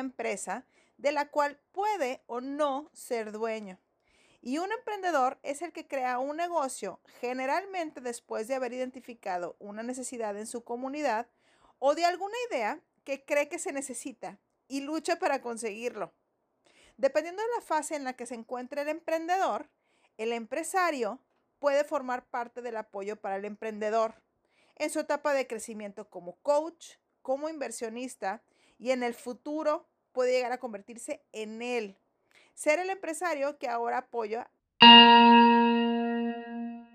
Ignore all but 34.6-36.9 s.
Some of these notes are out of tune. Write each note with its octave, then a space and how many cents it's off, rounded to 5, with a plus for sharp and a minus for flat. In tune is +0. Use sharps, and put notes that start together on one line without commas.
A#3 +5 A#5 +20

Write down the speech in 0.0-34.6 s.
empresa de la cual puede o no ser dueño. Y un emprendedor es el que crea un negocio generalmente después de haber identificado una necesidad en su comunidad o de alguna idea que cree que se necesita y lucha para conseguirlo. Dependiendo de la fase en la que se encuentre el emprendedor, el empresario puede formar parte del apoyo para el emprendedor en su etapa de crecimiento como coach, como inversionista y en el futuro puede llegar a convertirse en él. Ser el empresario que ahora apoya,